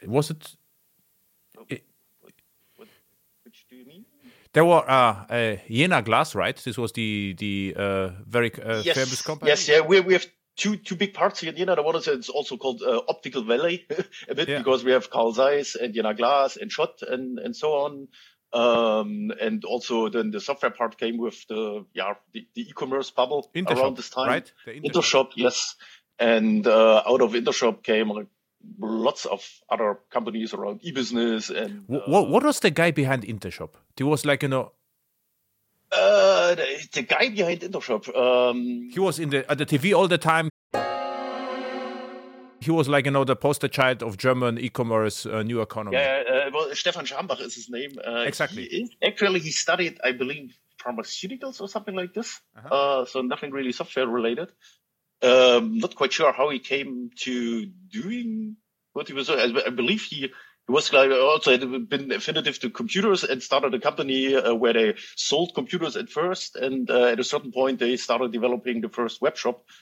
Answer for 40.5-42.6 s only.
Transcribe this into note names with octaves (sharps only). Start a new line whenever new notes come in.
A#3 C4 F#4 C#5 D#5 F5 G#5